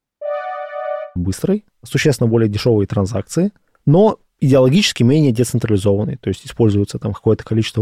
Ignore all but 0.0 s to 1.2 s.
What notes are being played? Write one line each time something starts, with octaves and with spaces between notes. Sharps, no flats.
D5 D#5 F#5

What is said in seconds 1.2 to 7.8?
быстрый, существенно более дешевые транзакции, но идеологически менее децентрализованный, то есть используется там какое-то количество